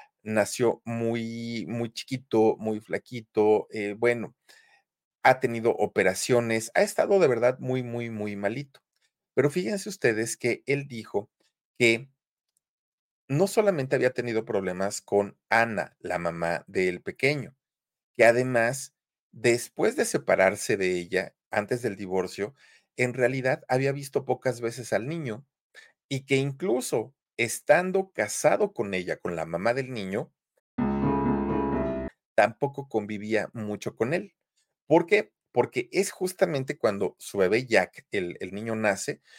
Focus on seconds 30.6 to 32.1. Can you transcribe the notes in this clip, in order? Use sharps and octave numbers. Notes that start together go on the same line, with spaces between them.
C#2
C#3 A3
C#2
C#3 A3
C2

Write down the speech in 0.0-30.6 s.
nació muy, muy chiquito, muy flaquito, eh, bueno, ha tenido operaciones, ha estado de verdad muy, muy, muy malito. Pero fíjense ustedes que él dijo que no solamente había tenido problemas con Ana, la mamá del pequeño, que además, después de separarse de ella, antes del divorcio, en realidad había visto pocas veces al niño y que incluso estando casado con ella, con la mamá del niño,